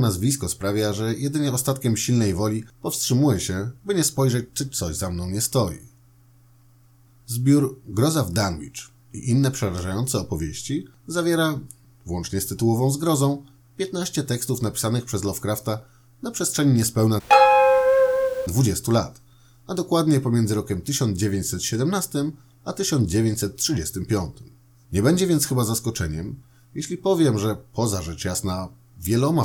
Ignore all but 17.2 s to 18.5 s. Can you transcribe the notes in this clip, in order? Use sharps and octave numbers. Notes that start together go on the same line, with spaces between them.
C5 G#5 E6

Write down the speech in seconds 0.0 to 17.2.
nazwisko sprawia, że jedynie ostatkiem silnej woli powstrzymuje się, by nie spojrzeć, czy coś za mną nie stoi. Zbiór Groza w Danwich i inne przerażające opowieści zawiera, włącznie z tytułową zgrozą, 15 tekstów napisanych przez Lovecrafta na przestrzeni niespełna